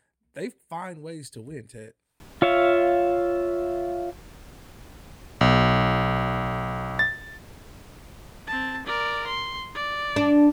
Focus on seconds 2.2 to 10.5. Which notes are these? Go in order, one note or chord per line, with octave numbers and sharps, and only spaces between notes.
F4 C#5 E5 F5
B1
A6
C4 A5
A#4 D5
C6
D5
D4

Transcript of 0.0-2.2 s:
they find ways to win, Ted.